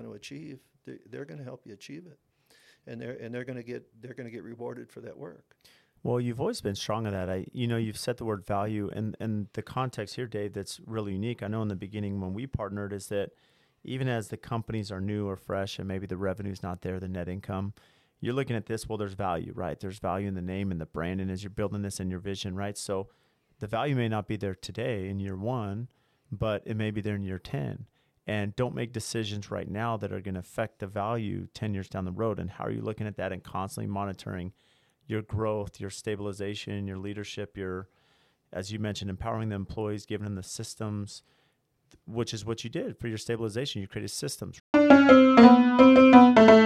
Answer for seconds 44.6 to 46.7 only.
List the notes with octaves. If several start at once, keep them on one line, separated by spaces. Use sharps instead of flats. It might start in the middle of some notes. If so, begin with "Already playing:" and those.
D4
C#4
C4
A#3
B3
C4
C4
B3
A3
A3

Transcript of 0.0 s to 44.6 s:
to achieve. They're, they're going to help you achieve it, and they're and they're going to get they're going to get rewarded for that work. Well, you've always been strong on that. I, you know, you've set the word value, and and the context here, Dave, that's really unique. I know in the beginning when we partnered is that even as the companies are new or fresh, and maybe the revenue's not there, the net income, you're looking at this. Well, there's value, right? There's value in the name and the brand, and as you're building this in your vision, right? So the value may not be there today in year one, but it may be there in year ten. And don't make decisions right now that are going to affect the value 10 years down the road. And how are you looking at that and constantly monitoring your growth, your stabilization, your leadership, your, as you mentioned, empowering the employees, giving them the systems, which is what you did for your stabilization. You created systems,